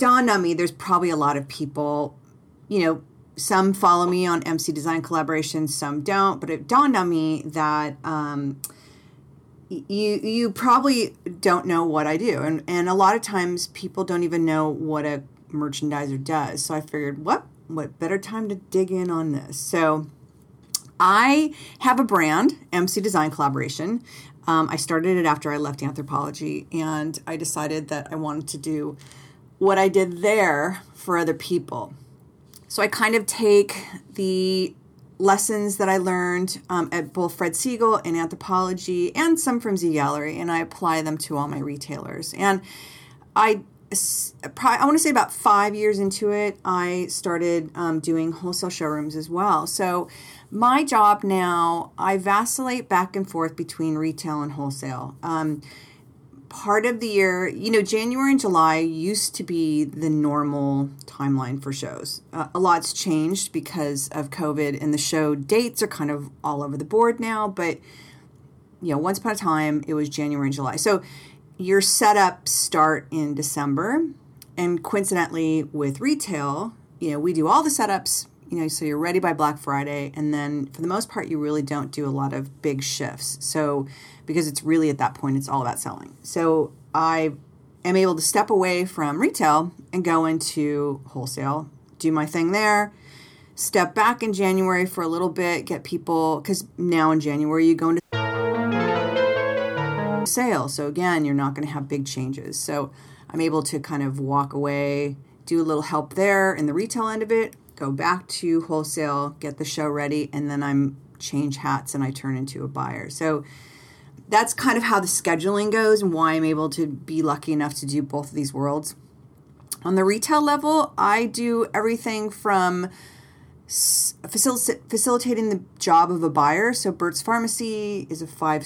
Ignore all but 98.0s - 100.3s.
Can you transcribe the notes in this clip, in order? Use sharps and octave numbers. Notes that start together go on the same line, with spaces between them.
A2 A#4
A2
A#3
G#4
F3 A4
A#4
A2 B4
A2 C5
A2 C#5
A2 B4
D3 A#4
G#3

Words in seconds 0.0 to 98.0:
dawned on me there's probably a lot of people, you know, some follow me on MC Design Collaboration, some don't. But it dawned on me that um, you you probably don't know what I do, and and a lot of times people don't even know what a merchandiser does. So I figured, what what better time to dig in on this? So I have a brand, MC Design Collaboration. Um, I started it after I left Anthropologie, and I decided that I wanted to do what I did there for other people. So I kind of take the lessons that I learned um, at both Fred Segal and Anthropologie and some from Z Gallery, and I apply them to all my retailers. And I I want to say about five years into it, I started um, doing wholesale showrooms as well. So my job now, I vacillate back and forth between retail and wholesale. Um, part of the year, you know, January and July used to be the normal timeline for shows. Uh, a lot's changed because of COVID, and the show dates are kind of all over the board now. But you know, once upon a time, it was January and July. So your setups start in December, and coincidentally, with retail, you know, we do all the setups you know, so you're ready by Black Friday, and then for the most part, you really don't do a lot of big shifts. So, because it's really at that point, it's all about selling. So, I am able to step away from retail and go into wholesale, do my thing there, step back in January for a little bit, get people, because now in January you go into